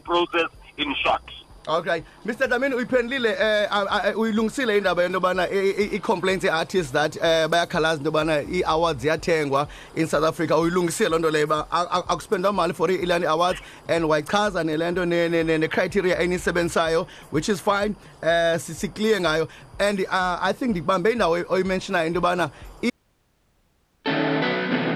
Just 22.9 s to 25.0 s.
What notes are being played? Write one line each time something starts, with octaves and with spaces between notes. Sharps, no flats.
D#3 A3 C#4 A4
F#3 B3 B4
C3 E3 A3 B3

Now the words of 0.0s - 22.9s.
process in short Okay. Mr Dlamini uyiphendlile eh a- a- uyilungisile indaba yento bana i-complaints artists that eh bayakhalaza into bana i-awards ziyathengwa in South Africa. Uyilungisile loo nto leyo ba a- a- akuspendwa mali for i-Ilani Awards and wayichaza nelento ne- ne- ne- ne-criteria enisebenzisayo which is fine eh sikliye ngayo. And uh, I think ndibambe indawo oyimentionayo into yobana